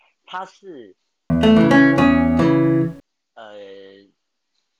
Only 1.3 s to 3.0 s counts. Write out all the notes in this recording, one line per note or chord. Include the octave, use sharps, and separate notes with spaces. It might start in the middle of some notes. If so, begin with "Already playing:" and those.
Already playing: E2
A3
C#3 E3
C#4
E2 C#4
C#3 E3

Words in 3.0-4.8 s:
呃。